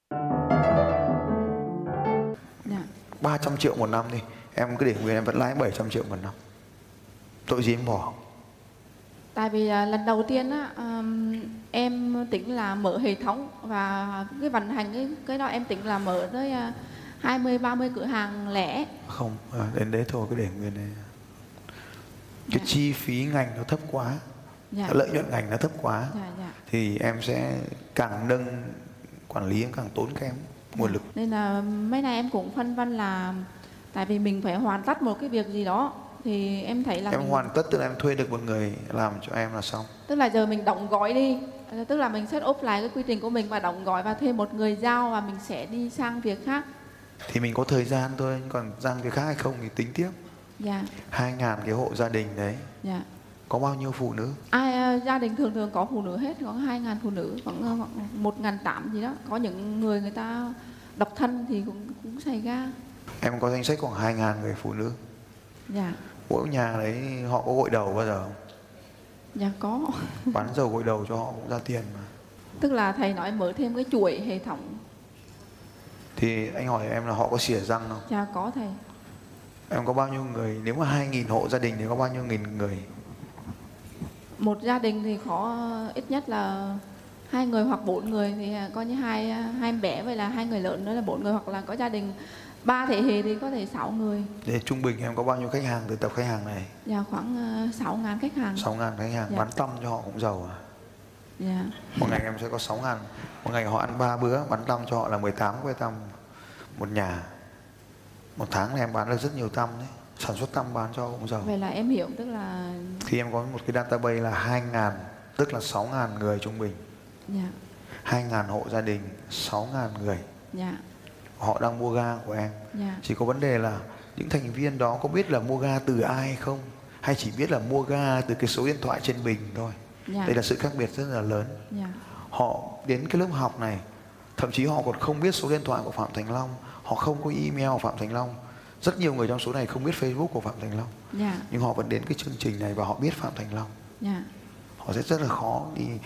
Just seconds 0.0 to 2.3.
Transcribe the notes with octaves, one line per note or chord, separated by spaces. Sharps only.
D3
E1
E1 F5
E5
E2
D5
D3 E5
E1
A3
D3
F3
D2
G4
A3 A4